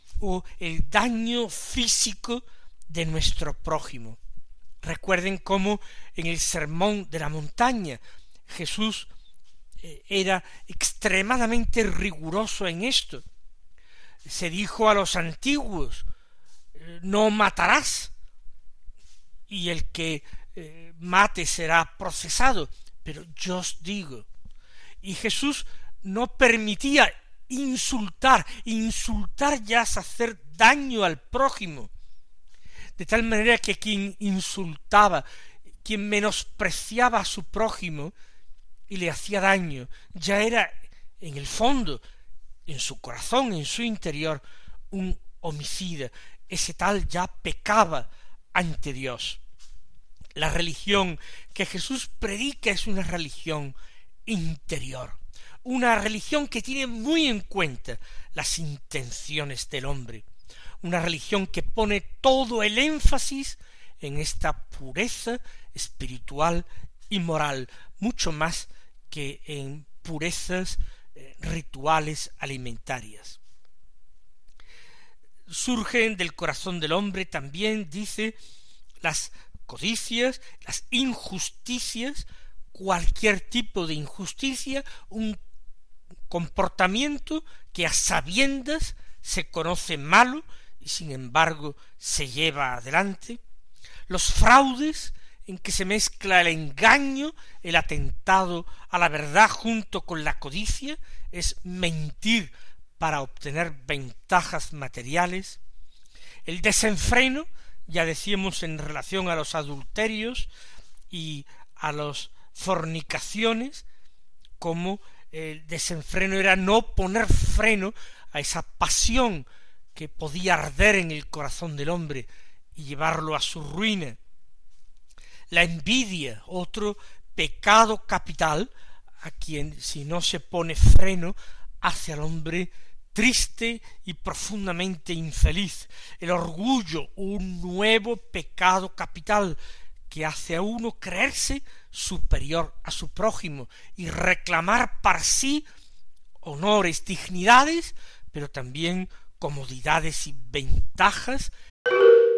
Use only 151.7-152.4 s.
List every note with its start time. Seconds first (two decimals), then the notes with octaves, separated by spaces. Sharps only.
151.86 B4
151.91 F#4
151.96 G4
152.00 A#4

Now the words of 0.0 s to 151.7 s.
o el daño físico de nuestro prójimo. Recuerden cómo en el sermón de la montaña Jesús eh, era extremadamente riguroso en esto se dijo a los antiguos, eh, no matarás, y el que eh, mate será procesado. Pero yo os digo, y Jesús no permitía insultar, insultar ya es hacer daño al prójimo, de tal manera que quien insultaba, quien menospreciaba a su prójimo y le hacía daño, ya era en el fondo en su corazón, en su interior, un homicida. Ese tal ya pecaba ante Dios. La religión que Jesús predica es una religión interior, una religión que tiene muy en cuenta las intenciones del hombre, una religión que pone todo el énfasis en esta pureza espiritual y moral, mucho más que en purezas eh, rituales alimentarias. Surgen del corazón del hombre también, dice, las codicias, las injusticias, cualquier tipo de injusticia, comportamiento que a sabiendas se conoce malo y sin embargo se lleva adelante, los fraudes en que se mezcla el engaño, el atentado a la verdad junto con la codicia, es mentir para obtener ventajas materiales, el desenfreno, ya decíamos en relación a los adulterios y a las fornicaciones, como el desenfreno era no poner freno a esa pasión que podía arder en el corazón del hombre y llevarlo a su ruina, la envidia, otro pecado capital, a quien si no se pone freno hace al hombre triste y profundamente infeliz. El orgullo, un nuevo pecado capital que hace a uno creerse superior a su prójimo y reclamar para sí honores, dignidades, pero también comodidades y ventajas